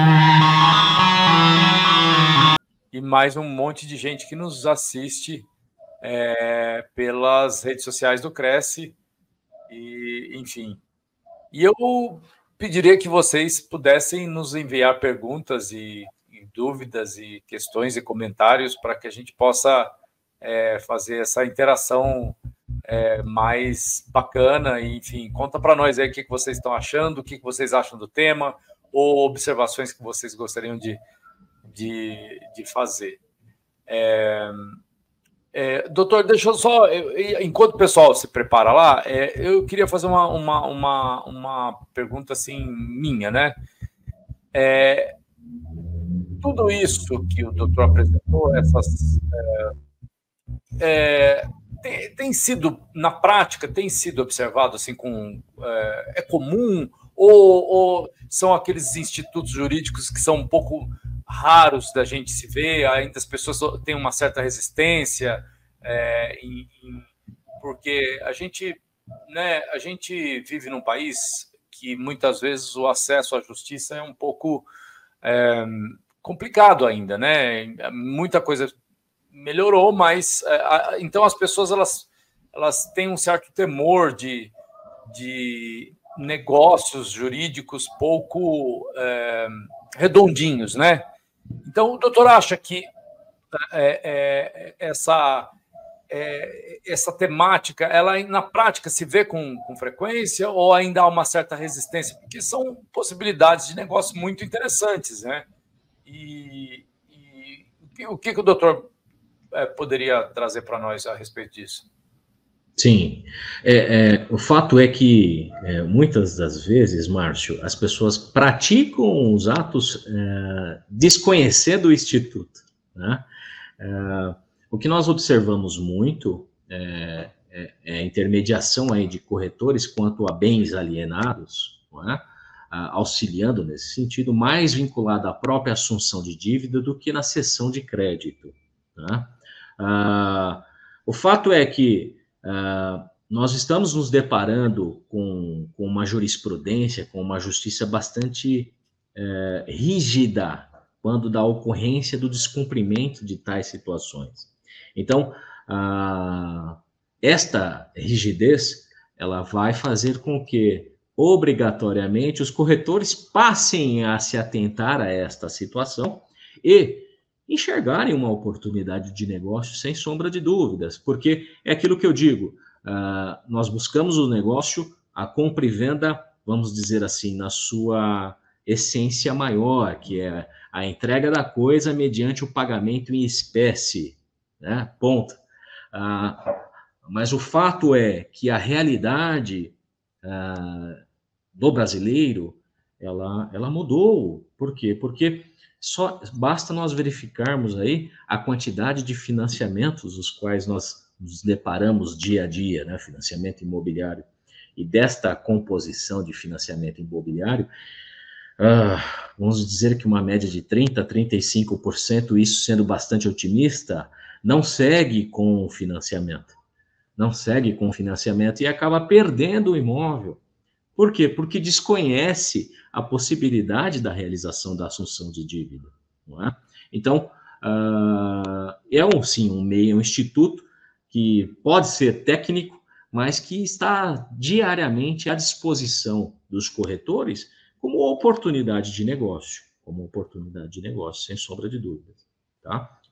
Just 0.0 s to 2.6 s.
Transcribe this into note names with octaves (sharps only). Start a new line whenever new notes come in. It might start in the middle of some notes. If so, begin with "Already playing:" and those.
Already playing: D#3
D#3
E3
G#3
F#3
F#3
E3
F#3
E3
D#3
C#3
D#3